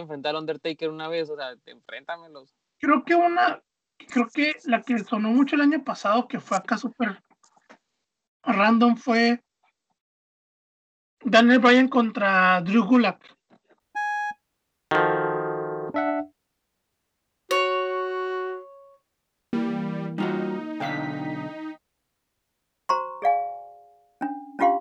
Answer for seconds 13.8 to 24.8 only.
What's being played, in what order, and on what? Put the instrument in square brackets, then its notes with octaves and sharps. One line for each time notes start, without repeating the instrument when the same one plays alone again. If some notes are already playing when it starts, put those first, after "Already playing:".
[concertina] G#5
[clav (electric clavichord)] D#3 F3 [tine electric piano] F#4 A4
[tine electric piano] D4 E5 F#5
[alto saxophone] F#4 [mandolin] C#5
[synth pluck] E3 A#3 [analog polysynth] G3
[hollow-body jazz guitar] G3 F4 F#4 [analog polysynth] D#4
[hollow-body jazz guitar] B1 D3 F5 [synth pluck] G5 B6
[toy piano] F#4 C5 A#5 C6 C#6
G#4 D5 F5 G#5
C#4 D4
C#4 D4 F4 G4 F5 C6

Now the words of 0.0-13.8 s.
enfrentar a Undertaker una vez, o sea, enfréntamelos. Creo que una, creo que la que sonó mucho el año pasado, que fue acá súper random, fue Daniel Bryan contra Drew Gulak.